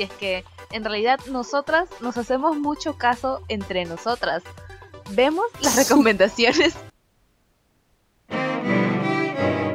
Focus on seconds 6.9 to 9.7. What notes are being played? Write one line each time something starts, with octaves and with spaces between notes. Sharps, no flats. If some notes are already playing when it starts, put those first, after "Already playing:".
D#3 F3 A#3 C4
B2 D3 F3 G3 B3 E4
E4 G4
G2 B2 D#3 G#3 C#4 E4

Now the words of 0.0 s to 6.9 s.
es que en realidad nosotras nos hacemos mucho caso entre nosotras. Vemos las recomendaciones